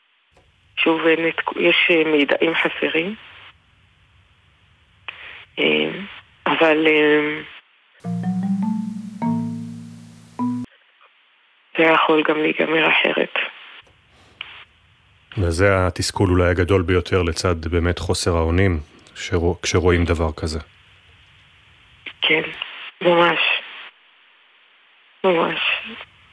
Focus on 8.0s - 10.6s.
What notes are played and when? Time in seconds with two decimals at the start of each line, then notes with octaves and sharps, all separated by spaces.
8.04 A#2 F3
8.23 F#3
8.43 G3
8.63 A3
9.22 A2 E3 A#3
10.39 A#2 B3